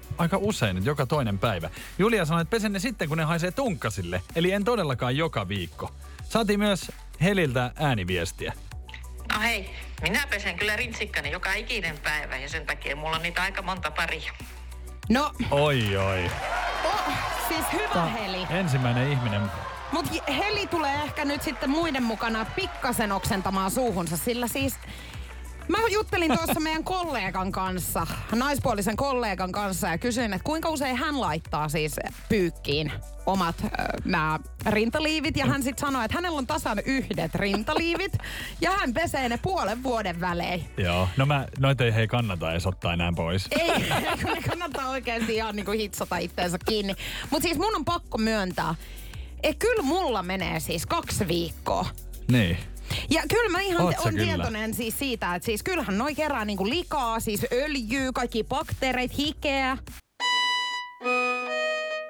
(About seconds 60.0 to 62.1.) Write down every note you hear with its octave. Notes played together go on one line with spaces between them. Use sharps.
B5
B3 D#6
D#5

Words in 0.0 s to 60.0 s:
aika usein, että joka toinen päivä. Julia sanoi, että pesen ne sitten, kun ne haisee tunkkasille. Eli en todellakaan joka viikko. Saatiin myös Heliltä ääniviestiä. No hei, minä pesen kyllä rintsikkani joka ikinen päivä ja sen takia mulla on niitä aika monta paria. No, Oi oi. oh, siis hyvä on heli. Ensimmäinen ihminen Mutta Heli tulee ehkä nyt sitten muiden mukana pikkasen oksentamaan suuhunsa, sillä siis Mä juttelin tuossa meidän kollegan kanssa, naispuolisen kollegan kanssa ja kysyin, että kuinka usein hän laittaa siis pyykkiin omat äh, nämä rintaliivit. Ja hän sitten sanoi, että hänellä on tasan yhdet rintaliivit ja hän pesee ne puolen vuoden välein. Joo, no mä, noita ei hei kannata edes ottaa enää pois. Ei, kun ne kannattaa oikeasti ihan niinku hitsata itteensä kiinni. Mutta siis mun on pakko myöntää, että kyllä mulla menee siis kaksi viikkoa. Niin. Ja kyllä mä ihan Oot on kyllä. tietoinen siis siitä, että siis kyllähän noi kerää niinku likaa, siis öljyä, kaikki bakteerit, hikeä.